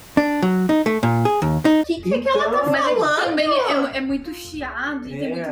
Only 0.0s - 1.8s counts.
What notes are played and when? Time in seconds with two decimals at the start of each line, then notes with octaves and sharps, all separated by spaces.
0.17 D4
0.42 F#3
0.69 D#4
0.86 A3
1.03 A#2
1.25 G#4
1.42 D#2
1.65 D#4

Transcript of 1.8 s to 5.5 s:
que que é que ela tá Então, Mas é falando? também é, é muito chiado e tem É. muito